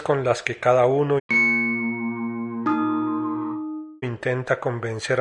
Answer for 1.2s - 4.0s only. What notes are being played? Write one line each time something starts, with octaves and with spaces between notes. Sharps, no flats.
A#2 C#7
D#4 D#6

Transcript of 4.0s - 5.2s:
intenta convencer